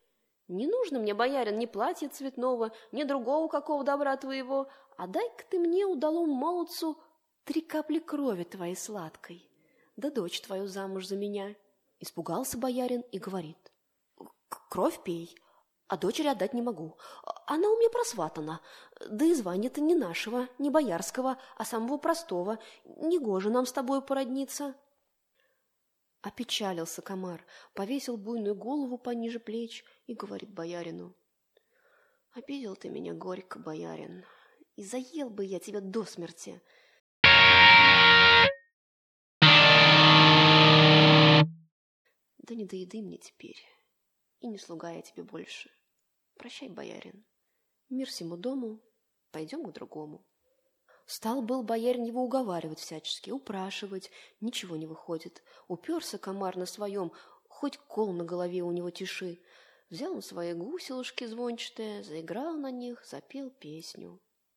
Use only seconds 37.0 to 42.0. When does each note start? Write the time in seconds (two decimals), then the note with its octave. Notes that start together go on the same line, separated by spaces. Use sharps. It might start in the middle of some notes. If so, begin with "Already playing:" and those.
37.25 A#4 C#5
39.43 D#3 D4